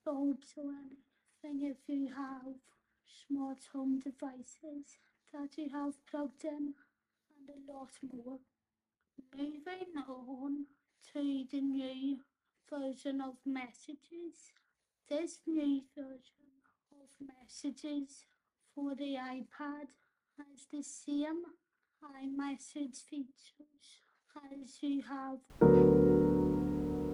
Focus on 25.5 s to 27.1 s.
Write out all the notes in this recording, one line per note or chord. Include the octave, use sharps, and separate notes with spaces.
D2 D3 F#3 B3 A#4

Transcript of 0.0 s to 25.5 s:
bulbs or anything if you have smart home devices that you have plugged in and a lot more. Moving on to the new version of messages. This new version of messages for the iPad has the same. iMessage features as you have